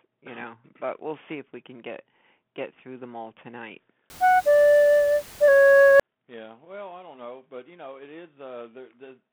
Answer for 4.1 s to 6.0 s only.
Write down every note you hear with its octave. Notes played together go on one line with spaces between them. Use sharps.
F#5
D5
D5
C#5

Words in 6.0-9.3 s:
Yeah, well, I don't know, but you know, it is uh the the